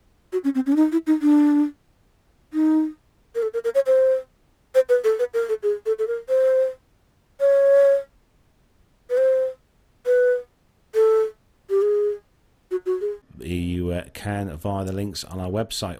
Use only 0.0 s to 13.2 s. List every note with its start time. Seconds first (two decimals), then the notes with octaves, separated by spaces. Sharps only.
0.33 F#4
0.44 C#4
0.55 C4
0.66 C#4
0.72 D4
0.76 D#4
0.92 E4
1.07 D#4
1.22 D4
2.53 D#4
3.35 A#4
3.43 A4
3.54 A#4
3.64 A#4
3.75 C#5
3.87 C5
4.75 C5
4.89 B4
5.04 A4
5.19 B4
5.34 A#4
5.49 A4
5.63 G#4
5.86 A4
5.99 A4
6.07 A#4
6.29 C5
7.40 C#5
9.10 B4
9.17 C5
10.06 B4
10.95 A4
11.70 G4
11.82 G#4
12.71 F#4
12.86 F#4
13.01 G#4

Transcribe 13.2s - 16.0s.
you uh, can via the links on our website.